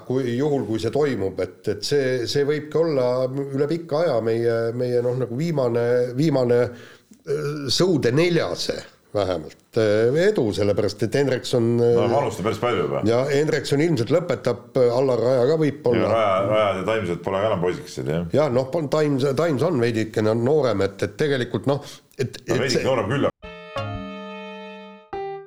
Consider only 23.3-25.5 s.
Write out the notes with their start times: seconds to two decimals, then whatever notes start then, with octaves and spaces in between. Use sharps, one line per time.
23.43 F3 A4 D#5
23.76 G#2 C#4 F5
23.94 G3
25.13 D#3 G4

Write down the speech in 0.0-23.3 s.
kui juhul, kui see toimub, et, et see, see võibki olla üle pika aja meie, meie noh, nagu viimane, viimane äh, sõude neljase vähemalt äh, edu, sellepärast et Hendrikson. no manustab päris palju juba. ja Hendrikson ilmselt lõpetab, Allar Raja ka võib-olla. Raja, Rajad ja Taimsed pole ka enam poisikesed jah. jah, noh, Taims, Taims on veidikene noorem, et, et tegelikult noh, et. veidike noorem küll,